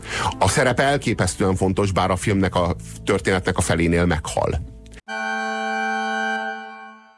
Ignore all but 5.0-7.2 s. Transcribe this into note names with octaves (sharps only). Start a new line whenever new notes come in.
A3 G5 F#6 G6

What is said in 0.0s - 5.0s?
A szerepe elképesztően fontos, bár a filmnek a történetnek a felénél meghal.